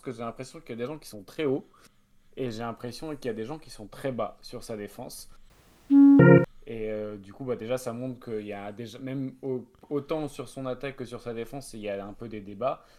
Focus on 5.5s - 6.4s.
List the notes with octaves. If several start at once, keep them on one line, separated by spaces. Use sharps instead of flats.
C#4
C#3 F3 A#4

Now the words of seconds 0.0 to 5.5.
Parce que j'ai l'impression qu'il y a des gens qui sont très hauts et j'ai l'impression qu'il y a des gens qui sont très bas sur sa défense.